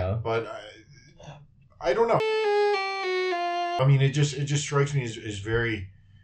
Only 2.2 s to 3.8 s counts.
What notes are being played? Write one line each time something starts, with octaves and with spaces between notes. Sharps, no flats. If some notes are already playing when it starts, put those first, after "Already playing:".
Already playing: A4
G#4
G4
F#4
F4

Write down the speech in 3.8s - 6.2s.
I mean, it just it just strikes me as, as very,